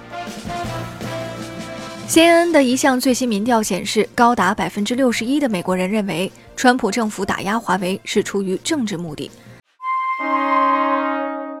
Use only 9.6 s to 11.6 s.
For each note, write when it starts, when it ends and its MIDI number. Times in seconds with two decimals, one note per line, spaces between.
9.81 11.07 84
10.21 11.57 61
10.21 11.57 63